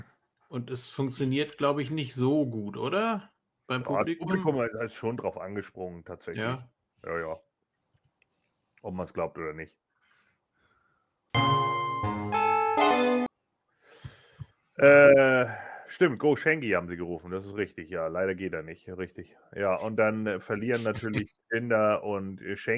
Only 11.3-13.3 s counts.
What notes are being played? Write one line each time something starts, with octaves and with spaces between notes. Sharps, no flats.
A#2 C#3 C6
G#2
A4 G#5
D4 G#4 E5 F#5 C6
B3 A6 D#7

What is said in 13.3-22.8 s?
Äh, stimmt, Go Shanky haben sie gerufen, das ist richtig, ja. Leider geht er nicht, richtig. Ja, und dann äh, verlieren natürlich Jinder und äh,